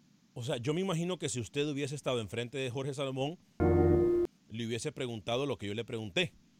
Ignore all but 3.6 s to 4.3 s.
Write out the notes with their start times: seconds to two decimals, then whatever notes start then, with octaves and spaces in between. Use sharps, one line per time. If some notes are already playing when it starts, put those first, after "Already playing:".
Already playing: F2 D#3 A#3 D4 D#4 F4 F#4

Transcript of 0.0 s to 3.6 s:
O sea, yo me imagino que si usted hubiese estado enfrente de Jorge Salomón,